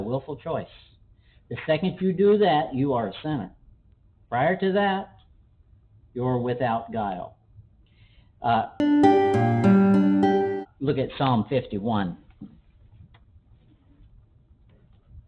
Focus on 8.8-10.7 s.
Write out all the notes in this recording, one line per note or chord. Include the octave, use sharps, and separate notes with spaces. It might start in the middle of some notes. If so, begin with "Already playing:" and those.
Already playing: D4
G4
A#2
G3
D4
G4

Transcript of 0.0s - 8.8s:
willful choice. The second you do that, you are a sinner. Prior to that, you're without guile. Uh,